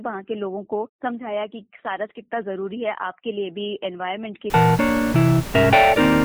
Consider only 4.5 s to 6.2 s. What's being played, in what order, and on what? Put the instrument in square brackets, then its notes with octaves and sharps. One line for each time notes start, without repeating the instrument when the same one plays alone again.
[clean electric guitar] A#2 E3 A#4 F#5 A5
A#3 D4 C#5
C3 E3 E4
C2 G#2 C#4 A#4 E5
A4 C#5 D5 E5 F5 G5
D#2 A#3 C4 D#4 A#4 D5